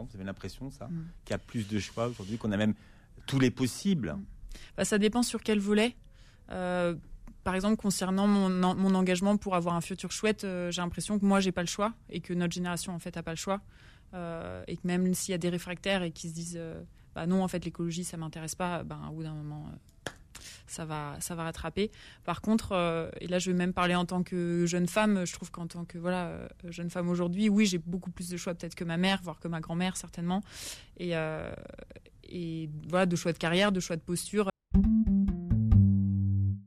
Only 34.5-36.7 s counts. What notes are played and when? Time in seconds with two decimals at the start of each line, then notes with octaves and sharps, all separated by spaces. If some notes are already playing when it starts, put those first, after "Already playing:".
34.74 G3
34.84 A3
35.07 G3
35.28 F3
35.50 A2
35.71 G2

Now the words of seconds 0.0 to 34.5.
Vous avez l'impression, ça mm. Qu'il y a plus de choix aujourd'hui, qu'on a même tous les possibles? Mm. bah, Ça dépend sur quel volet. Euh, par exemple, concernant mon, mon, engagement pour avoir un futur chouette, euh, j'ai l'impression que moi, j'ai pas le choix et que notre génération, en fait, a pas le choix. Euh, et que même s'il y a des réfractaires et qui se disent, bah non, en fait, l'écologie, ça m'intéresse pas, ben, au bout d'un moment, ça va, ça va rattraper. Par contre, euh, et là je vais même parler en tant que jeune femme, je trouve qu'en tant que voilà euh, jeune femme aujourd'hui, oui, j'ai beaucoup plus de choix peut-être que ma mère, voire que ma grand-mère certainement, et euh, et voilà de choix de carrière, de choix de posture.